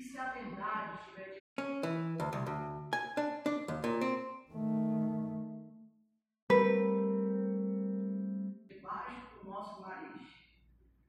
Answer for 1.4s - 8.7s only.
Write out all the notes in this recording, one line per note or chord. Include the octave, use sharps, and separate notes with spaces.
C#4
E3
D2
C2
D2
G#5
D4
D4
D#2
A#2
C4
D#3 A3
G3 A3 C4 A#4 B4